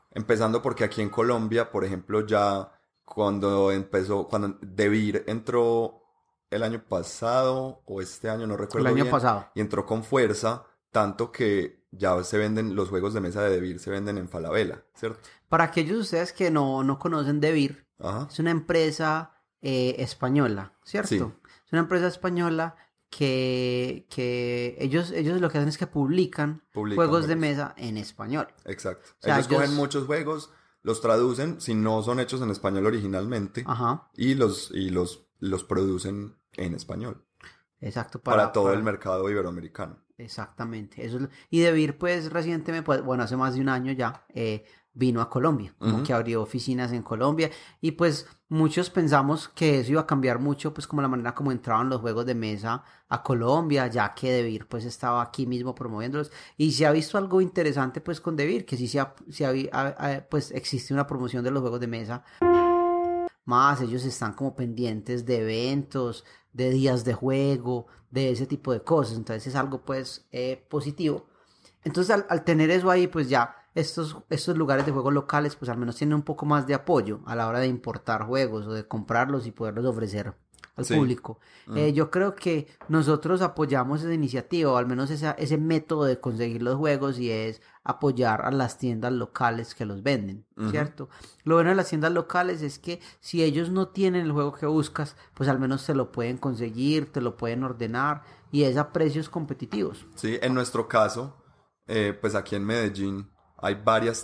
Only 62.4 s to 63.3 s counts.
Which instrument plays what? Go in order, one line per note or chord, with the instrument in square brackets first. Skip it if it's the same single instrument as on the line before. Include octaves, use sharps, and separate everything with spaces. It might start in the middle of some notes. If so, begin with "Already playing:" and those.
[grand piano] F4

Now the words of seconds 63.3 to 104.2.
más, ellos están como pendientes de eventos, de días de juego, de ese tipo de cosas. Entonces es algo pues eh, positivo. Entonces al, al tener eso ahí, pues ya estos, estos lugares de juegos locales, pues al menos tienen un poco más de apoyo a la hora de importar juegos o de comprarlos y poderlos ofrecer al Sí. público. Eh, yo creo que nosotros apoyamos esa iniciativa, o al menos esa- ese método de conseguir los juegos, y es apoyar a las tiendas locales que los venden, ¿cierto? Lo bueno de las tiendas locales es que si ellos no tienen el juego que buscas, pues al menos te lo pueden conseguir, te lo pueden ordenar, y es a precios competitivos. Sí, en nuestro caso, eh, pues aquí en Medellín hay varias